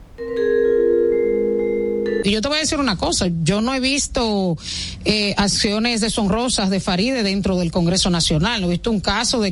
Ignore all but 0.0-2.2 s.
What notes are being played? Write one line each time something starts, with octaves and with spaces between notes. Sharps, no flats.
C4 A#4
B4
G#4 A#4
F4
G#3
G#3
D4 A4 B4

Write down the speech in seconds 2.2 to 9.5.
Y yo te voy a decir una cosa, yo no he visto eh, acciones deshonrosas de Faride dentro del Congreso Nacional, no he visto un caso de